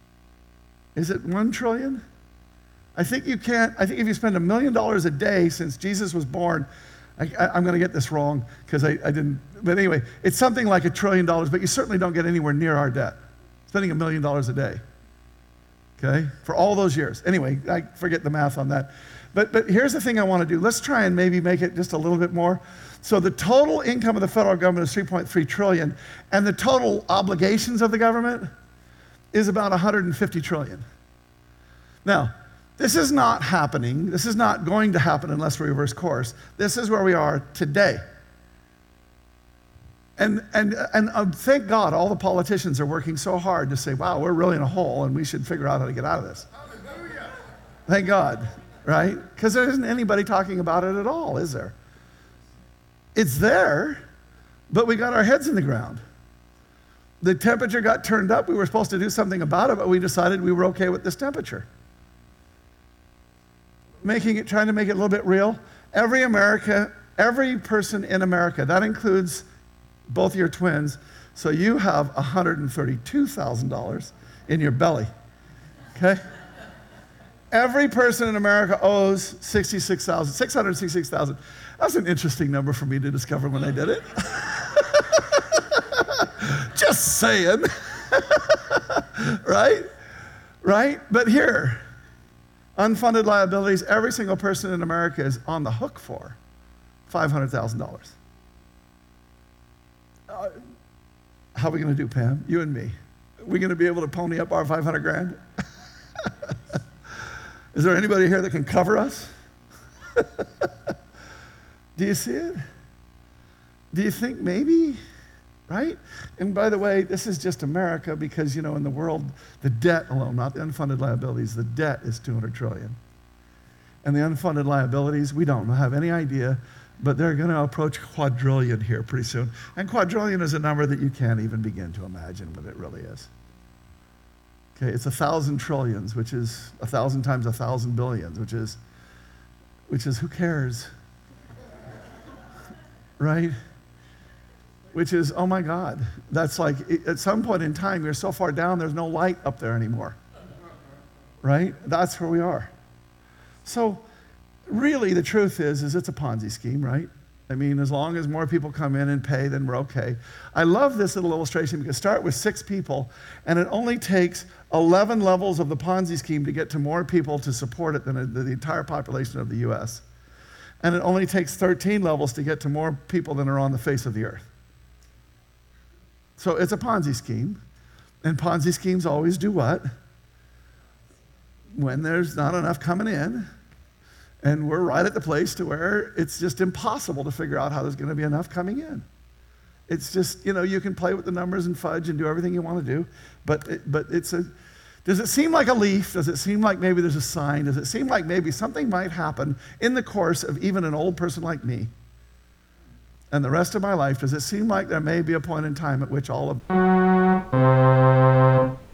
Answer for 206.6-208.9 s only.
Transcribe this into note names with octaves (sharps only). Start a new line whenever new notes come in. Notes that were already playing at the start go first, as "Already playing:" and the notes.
F#3
C3